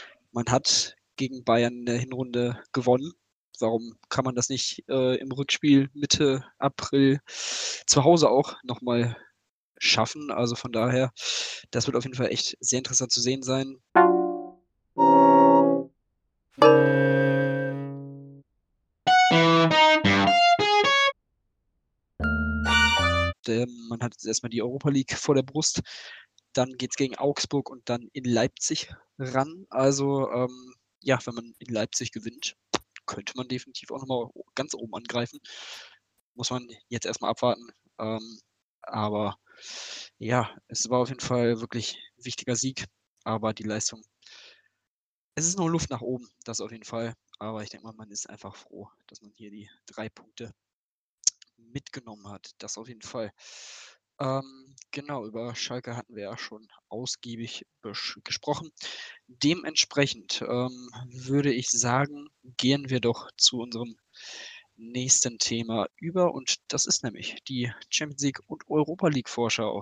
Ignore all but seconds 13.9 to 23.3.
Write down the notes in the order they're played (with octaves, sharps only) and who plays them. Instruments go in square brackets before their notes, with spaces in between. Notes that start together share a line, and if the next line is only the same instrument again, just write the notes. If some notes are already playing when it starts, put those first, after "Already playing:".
[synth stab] F#3 D4 F4 F#4
[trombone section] C3 E3 C#4 [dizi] A#5
[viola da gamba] C#3 [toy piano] D#4 A#4 B5 [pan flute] C5 [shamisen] D5
[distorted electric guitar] F#5
E3
D#4
G2
F5
G#4
C#5
[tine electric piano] D#2 A3 F6
[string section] A#5 D6 F#6
[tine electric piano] F2 D#6 [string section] D5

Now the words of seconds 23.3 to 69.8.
Denn man hat jetzt erstmal die Europa League vor der Brust. Dann geht es gegen Augsburg und dann in Leipzig ran. Also ähm, ja, wenn man in Leipzig gewinnt, könnte man definitiv auch nochmal ganz oben angreifen. Muss man jetzt erstmal abwarten. Ähm, aber ja, es war auf jeden Fall wirklich ein wichtiger Sieg, aber die Leistung, es ist noch Luft nach oben, das auf jeden Fall. Aber ich denke mal, man ist einfach froh, dass man hier die drei Punkte mitgenommen hat. Das auf jeden Fall. Ähm, genau, über Schalke hatten wir ja schon ausgiebig gesprochen. Dementsprechend ähm, würde ich sagen, gehen wir doch zu unserem nächsten Thema über und das ist nämlich die Champions League und Europa League Vorschau.